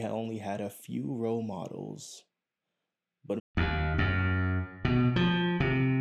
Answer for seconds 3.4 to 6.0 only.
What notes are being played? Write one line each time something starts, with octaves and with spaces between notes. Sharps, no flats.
D#2
F#2
B2
F3
C3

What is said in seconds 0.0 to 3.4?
only had a few role models, but